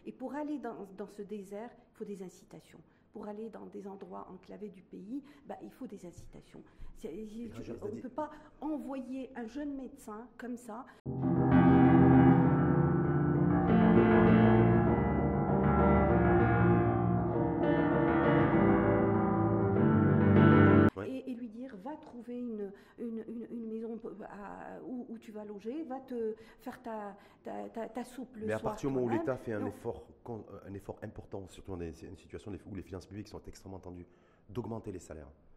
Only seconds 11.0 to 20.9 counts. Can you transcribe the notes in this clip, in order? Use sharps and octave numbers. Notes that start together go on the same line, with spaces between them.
F1
F2 E3
F1
F2 E3
F1
F2 E3
F1
F2 E3
E2
D3 F3
E2
D3 F3
E2
D3 F3
E2
D3 F3
A#1
A#2 F3 A3
A#1
A#2 F3 A3
A#1
A#2 F3 A3
A#1
A#2 F3 A3
D2
C#3 G3 A#3
D2
C#3 G3 A#3
D2
C#3 G3 A#3
D2
C#3 G3 A#3
A#1
A#2 F3
A#1
A#2 F3
A#1
A#2 F3
A#1
A#2 F3
C#2
C#3 E3 A#3 D4
C#2
C#3 E3 A#3 D4
C#2
C#3 E3 A#3 D4
C#2
C#3 E3 A#3 D4
A1
A2 E3 G3
A1
A2 E3 G3
A1
A2 E3 G3
A1
A2 E3 G3
G2
D3 A3 E4
G2
D3 A3 E4
G2
D3 A3 E4
G2
D3 A3 E4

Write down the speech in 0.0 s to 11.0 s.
Et pour aller dans, dans ce désert, il faut des incitations pour aller dans des endroits enclavés du pays, bah, il faut des incitations. on ne peut pas envoyer un jeune médecin comme ça